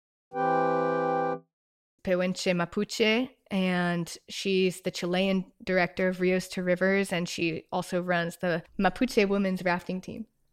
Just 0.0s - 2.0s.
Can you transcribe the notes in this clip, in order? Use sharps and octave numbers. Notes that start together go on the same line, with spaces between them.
E3 C4 G4 B4 G5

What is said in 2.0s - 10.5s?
Pehuenche Mapuche, and she's the Chilean director of Rios to Rivers, and she also runs the Mapuche women's rafting team.